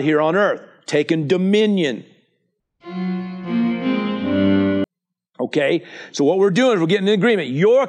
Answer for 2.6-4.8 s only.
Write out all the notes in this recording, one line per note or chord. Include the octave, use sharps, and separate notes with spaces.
F#3 F4
F3 A#3
G#3 C4
G2 D4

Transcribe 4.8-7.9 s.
Okay, so what we're doing is we're getting an agreement. Your